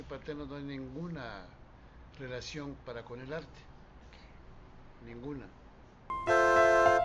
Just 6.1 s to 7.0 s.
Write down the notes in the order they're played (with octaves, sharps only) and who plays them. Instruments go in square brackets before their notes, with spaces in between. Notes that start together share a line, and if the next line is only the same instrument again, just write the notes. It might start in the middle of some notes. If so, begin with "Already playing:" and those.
Already playing: [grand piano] C6
[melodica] F4 A4 C5 [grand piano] E5
[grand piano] E5
F5